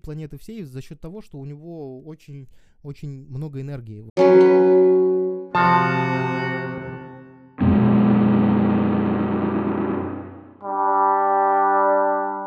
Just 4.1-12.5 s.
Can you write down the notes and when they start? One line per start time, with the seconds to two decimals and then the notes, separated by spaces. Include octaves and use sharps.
4.17 F#3 C#4 B4
4.41 B4
5.55 C3 F3 F#4 A5
7.61 F#2 B2 G#3 C4
10.63 G3 D4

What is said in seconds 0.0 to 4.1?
планеты всей за счет того, что у него очень-очень много энергии в